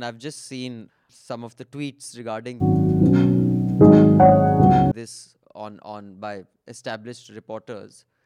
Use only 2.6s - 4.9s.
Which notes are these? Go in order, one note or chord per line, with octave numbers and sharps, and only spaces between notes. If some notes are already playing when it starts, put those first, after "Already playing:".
Already playing: G#1 F#2 F#3 C#4 F#4
B1 B2 F#3 C#4
G#1 G#2 F#3 D#4 G#4
C#5 F#5
C#2 C#3 F#3 B3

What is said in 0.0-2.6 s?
I've just seen some of the tweets regarding